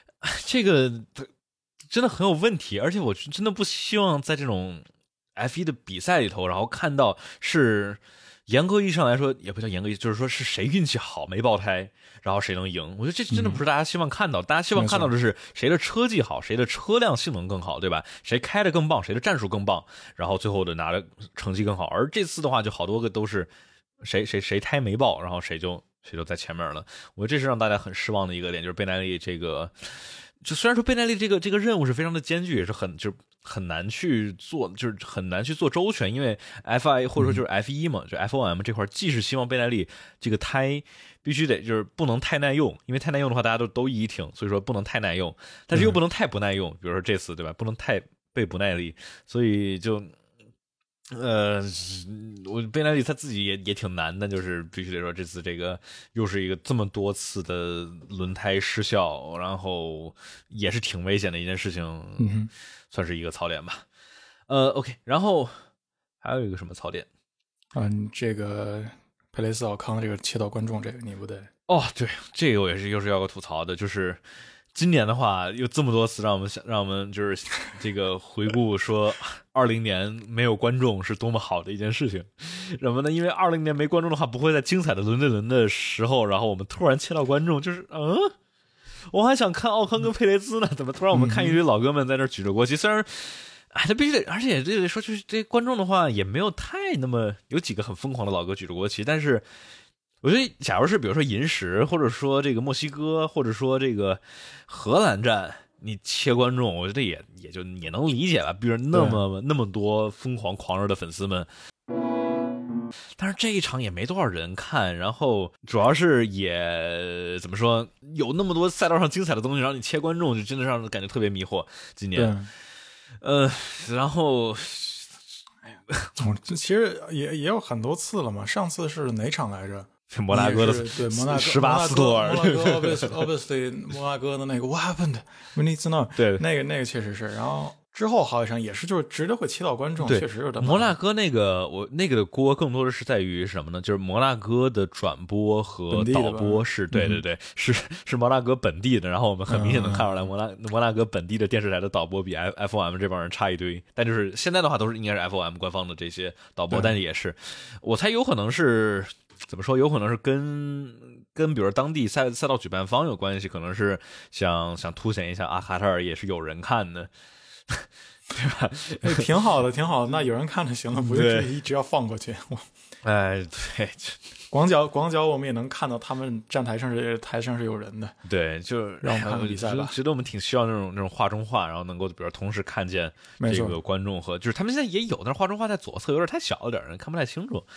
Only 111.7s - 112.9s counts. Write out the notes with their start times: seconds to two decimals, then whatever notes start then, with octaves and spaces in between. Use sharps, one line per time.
111.88 B2 A#3 C#4 E4 B4
112.28 B2
112.69 A#2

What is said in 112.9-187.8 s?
但是这一场也没多少人看，然后主要是也怎么说，有那么多赛道上精彩的东西，让你切观众，就真的让人感觉特别迷惑。今年，呃，然后。我这其实也也有很多次了嘛，上次是哪场来着？摩纳哥的对摩纳哥十八斯托尔，摩纳哥 obviously 摩纳哥的那个 What happened？We need to know。对，那个那个确实是，然后。之后好几场也是，就是直接会切到观众，确实有点。摩纳哥那个，我那个的锅更多的是在于什么呢？就是摩纳哥的转播和导播是对对对，是是摩纳哥本地的。然后我们很明显能看出来，摩纳摩纳哥本地的电视台的导播比 F F O M 这帮人差一堆。但就是现在的话，都是应该是 F O M 官方的这些导播，但是也是，我猜有可能是怎么说？有可能是跟跟比如当地赛赛道举办方有关系，可能是想想凸显一下啊，卡塔尔也是有人看的。对吧？挺好的，挺好的。那有人看就行了， 不用一直要放过去。哎，对，广角广角我们也能看到他们站台上是台上是有人的。对，就让我们看看比赛吧。觉得我们挺需要那种那种画中画，然后能够比如同时看见这个观众和就是他们现在也有，但是画中画在左侧有点太小了点，人看不太清楚。